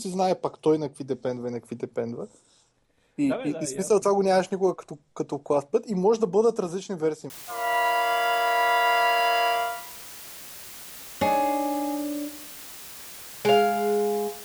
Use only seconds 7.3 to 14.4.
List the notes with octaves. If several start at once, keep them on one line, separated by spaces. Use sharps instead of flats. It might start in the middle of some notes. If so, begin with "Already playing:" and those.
E4 A#4 C#5 F5 B5 D6
D4 D#4 G#4 C#5
G#3 F5